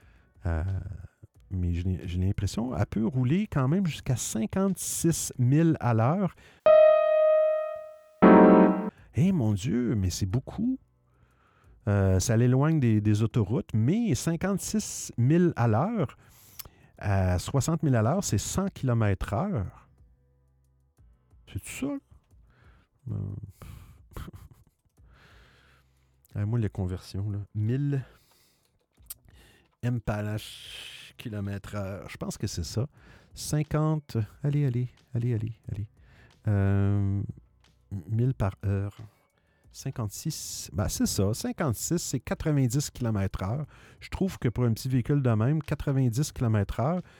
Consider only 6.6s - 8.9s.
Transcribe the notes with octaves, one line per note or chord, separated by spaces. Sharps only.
D#5 E5
F#3 G3 A3 C4 D#4 E4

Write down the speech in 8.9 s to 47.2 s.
Eh mon Dieu, mais c'est beaucoup. Euh, ça l'éloigne des, des autoroutes, mais 56 000 à l'heure, à 60 000 à l'heure, c'est 100 km heure. C'est tout ça? Euh, ah, moi, les conversions, là. 1000 mph km heure. Je pense que c'est ça. 50. Allez, allez, allez, allez, allez. Euh, 1000 par heure. 56. Ben, c'est ça. 56, c'est 90 km/h. Je trouve que pour un petit véhicule de même, 90 km/h,